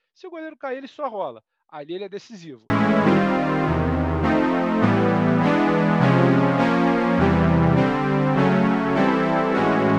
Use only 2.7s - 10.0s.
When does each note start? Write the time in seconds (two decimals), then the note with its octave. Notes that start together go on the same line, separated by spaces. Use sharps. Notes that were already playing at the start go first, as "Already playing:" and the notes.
Already playing: A2 E3 G#3 C#4 E4
3.05 D#3 G3 C4 F4
3.64 E2 C3 D#3
4.22 F3 A3 C4 D#4
4.81 A2 E3 G3 B3
5.40 E3 G#3 B3 D4
6.00 C3 F3 G#3 C#4
6.58 F3 A#3 C#4
7.17 E2 C3 E3 G3
7.76 D3 G3 C4
8.35 C#3 F#3 A3 C#4
8.94 E3 G3 C4 E4 A4
9.53 A2 E3 G#3 C#4 F#4